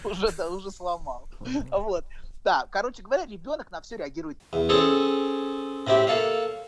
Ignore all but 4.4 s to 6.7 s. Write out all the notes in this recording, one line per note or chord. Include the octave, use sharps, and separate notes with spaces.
E2
C4 C#4 G#4 A4 C#5
A2 C4 E4 G4
A#3 A4 C#5 F5